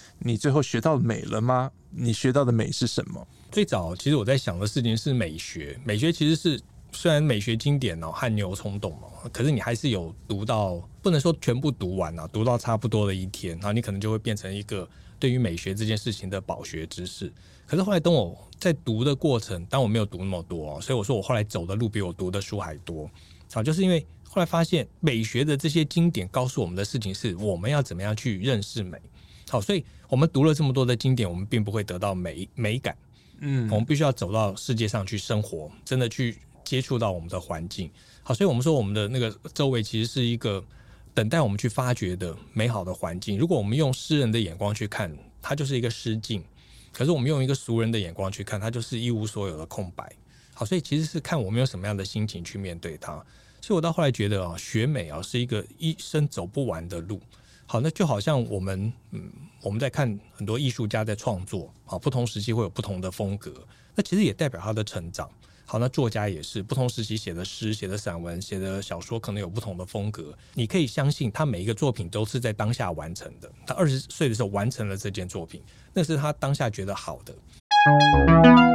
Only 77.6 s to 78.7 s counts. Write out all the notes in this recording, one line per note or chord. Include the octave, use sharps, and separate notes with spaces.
G#5
D3
G#5
C#2
E3
B3
F5